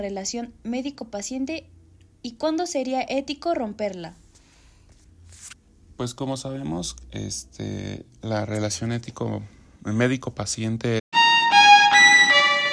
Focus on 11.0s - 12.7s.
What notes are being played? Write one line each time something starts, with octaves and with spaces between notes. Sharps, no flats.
A#5
G#5
B6
D5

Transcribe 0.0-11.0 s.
relación médico-paciente y cuándo sería ético romperla? Pues como sabemos, este, la relación ético el médico paciente